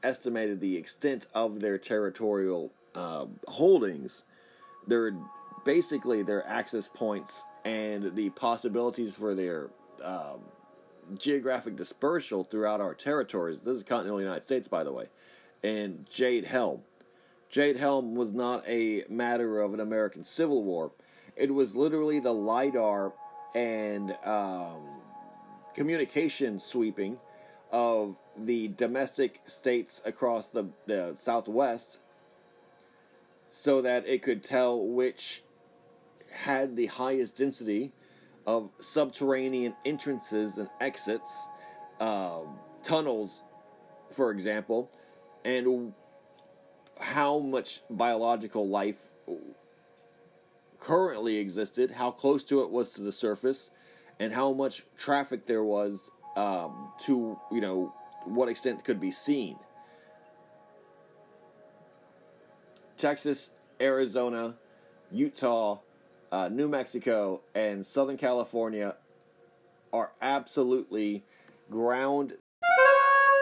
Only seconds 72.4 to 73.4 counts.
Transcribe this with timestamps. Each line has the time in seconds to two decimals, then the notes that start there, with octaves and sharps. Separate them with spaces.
72.63 F5
72.70 F#5
72.78 C5
72.85 C#5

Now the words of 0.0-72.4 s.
estimated the extent of their territorial uh, holdings, their basically their access points and the possibilities for their um, geographic dispersal throughout our territories. This is continental United States, by the way. And Jade Helm. Jade Helm was not a matter of an American Civil War. It was literally the lidar and um, communication sweeping of the domestic states across the, the southwest so that it could tell which had the highest density of subterranean entrances and exits, uh, tunnels, for example, and how much biological life currently existed, how close to it was to the surface, and how much traffic there was um, to, you know, what extent could be seen. Texas, Arizona, Utah, uh, New Mexico, and Southern California are absolutely ground